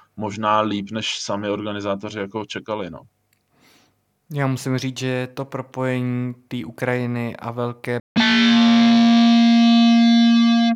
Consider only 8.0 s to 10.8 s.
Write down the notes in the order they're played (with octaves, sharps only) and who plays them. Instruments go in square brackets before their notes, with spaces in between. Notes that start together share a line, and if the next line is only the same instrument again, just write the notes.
[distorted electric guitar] A#3 A5